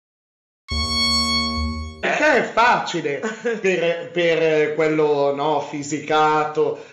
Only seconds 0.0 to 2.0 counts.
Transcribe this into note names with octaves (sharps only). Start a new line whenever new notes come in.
D#2 C#6